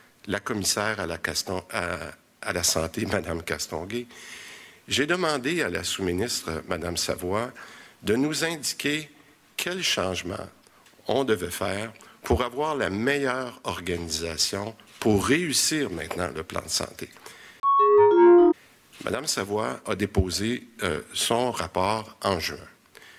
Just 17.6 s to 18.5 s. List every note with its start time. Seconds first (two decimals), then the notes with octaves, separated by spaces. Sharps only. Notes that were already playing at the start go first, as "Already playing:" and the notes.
17.63 C#6
17.79 G#4
17.98 A#5
18.11 F4
18.26 F5
18.38 D#4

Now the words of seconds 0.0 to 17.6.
la commissaire à la, santé, Mme Castonguay, j'ai demandé à la sous-ministre, Mme Savoie, de nous indiquer quels changements on devait faire pour avoir la meilleure organisation pour réussir maintenant le plan de santé.